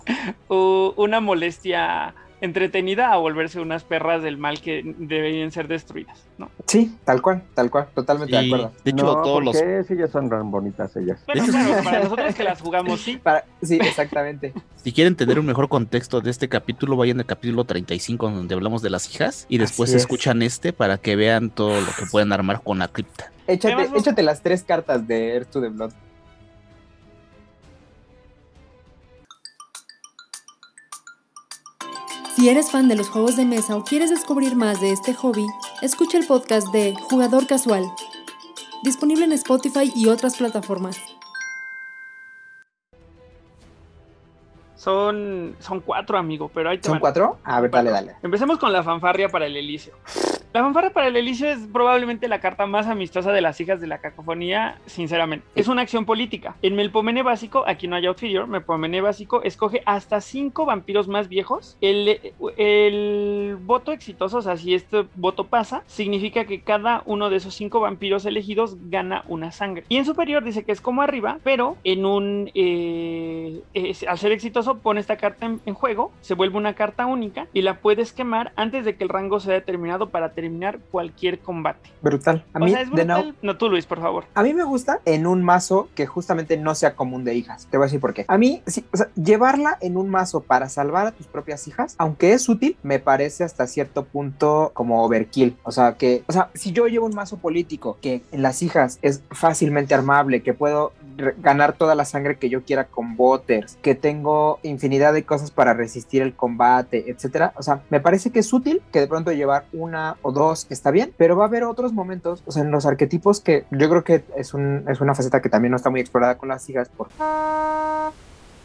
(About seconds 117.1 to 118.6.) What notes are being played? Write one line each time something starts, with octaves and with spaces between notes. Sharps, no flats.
D#4